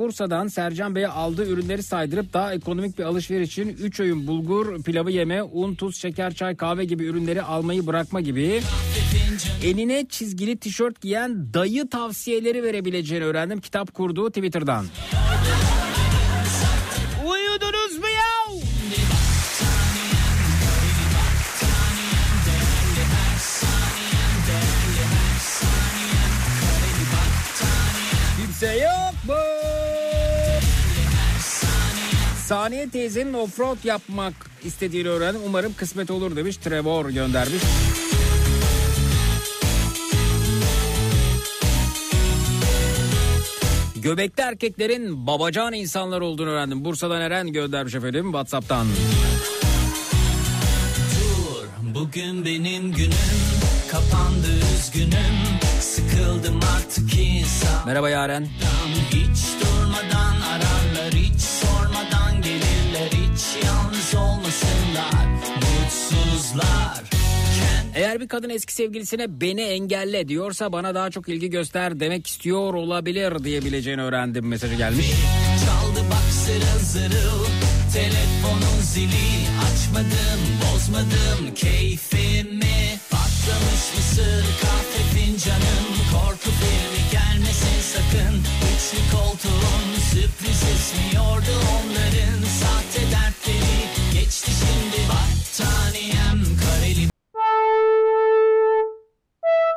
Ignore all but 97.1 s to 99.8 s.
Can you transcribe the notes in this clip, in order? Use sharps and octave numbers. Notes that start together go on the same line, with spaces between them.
A4
E5